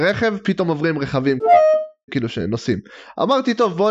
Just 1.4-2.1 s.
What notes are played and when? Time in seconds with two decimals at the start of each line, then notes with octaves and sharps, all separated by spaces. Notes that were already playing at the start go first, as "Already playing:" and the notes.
1.42 A4
1.47 F5
1.53 D#5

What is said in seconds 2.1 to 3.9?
כאילו שנוסעים. אמרתי טוב בוא